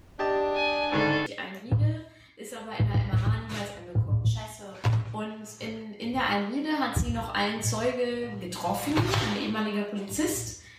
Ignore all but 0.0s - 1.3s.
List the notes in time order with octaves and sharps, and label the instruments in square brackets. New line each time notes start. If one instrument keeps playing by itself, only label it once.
[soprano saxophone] D4 [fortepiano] G4 D#5 A5
[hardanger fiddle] G#5
[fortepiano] G#1 G#2 D3 [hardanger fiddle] A4 D5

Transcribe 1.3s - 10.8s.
die Einriede, ist aber in der niemals angekommen. Scheiße. Und in, in der Einriede hat sie noch einen Zeuge getroffen, ein ehemaliger Polizist,